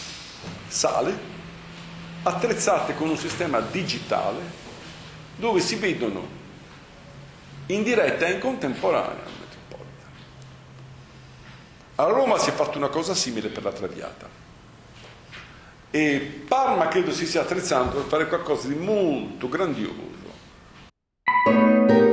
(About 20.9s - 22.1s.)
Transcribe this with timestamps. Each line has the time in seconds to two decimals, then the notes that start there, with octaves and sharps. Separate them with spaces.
21.28 B5
21.46 A3 B3 D#4 C#5
21.89 G4 A#4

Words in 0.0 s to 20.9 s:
sale attrezzate con un sistema digitale dove si vedono in diretta e in contemporanea a Roma si è fatta una cosa simile per la Traviata e Parma credo si stia attrezzando per fare qualcosa di molto grandioso